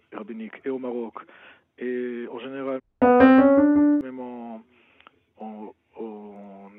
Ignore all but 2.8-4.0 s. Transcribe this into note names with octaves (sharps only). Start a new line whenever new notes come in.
B3
C4
C#4
D4
D4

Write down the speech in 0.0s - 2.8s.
rabbiniques, et au Maroc, et en général